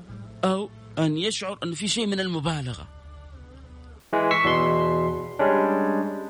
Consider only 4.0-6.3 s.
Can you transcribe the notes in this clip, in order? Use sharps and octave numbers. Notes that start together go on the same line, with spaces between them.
E3 G#3
C#6 E6 B6 C7
E2 B2 C6
G3 G#3 C#4 D4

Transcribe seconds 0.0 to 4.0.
أو أن يشعر أن في شيء من المبالغة.